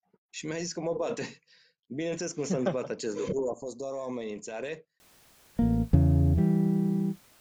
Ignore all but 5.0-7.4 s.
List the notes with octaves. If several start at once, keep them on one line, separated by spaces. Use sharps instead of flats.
A1 A#3
E2 C#3
E3 G3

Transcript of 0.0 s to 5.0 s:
Și mi-a zis că mă bate. Bineînțeles că nu s-a întâmplat acest lucru, a fost doar o amenințare.